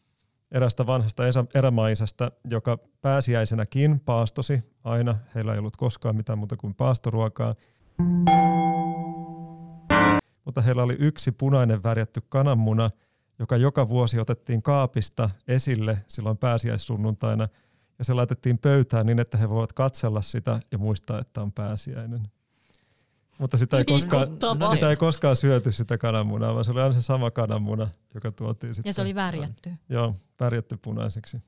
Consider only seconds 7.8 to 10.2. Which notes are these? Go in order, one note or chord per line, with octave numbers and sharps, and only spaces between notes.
F3
E3 G5
F2 G#2 D4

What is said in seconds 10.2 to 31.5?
mutta heillä oli yksi punainen värjätty kananmuna, joka joka vuosi otettiin kaapista esille silloin pääsiäissunnuntaina, ja se laitettiin pöytään niin, että he voivat katsella sitä ja muistaa, että on pääsiäinen. Mutta sitä ei, koskaan, sitä ei koskaan syöty sitä kananmunaa, vaan se oli aina se sama kananmuna, joka tuotiin sitten. Ja se oli värjätty. Joo, värjätty punaiseksi.